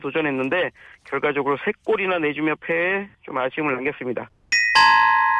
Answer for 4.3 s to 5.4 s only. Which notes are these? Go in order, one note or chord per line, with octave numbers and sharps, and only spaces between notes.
A#6 B6 D#7
A5 A#5 C6 G#6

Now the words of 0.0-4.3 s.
도전했는데 결과적으로 3골이나 내주며 패해 좀 아쉬움을 남겼습니다.